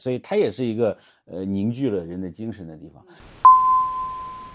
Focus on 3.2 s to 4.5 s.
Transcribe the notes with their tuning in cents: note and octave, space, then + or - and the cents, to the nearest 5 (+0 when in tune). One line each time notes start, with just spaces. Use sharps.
C6 -30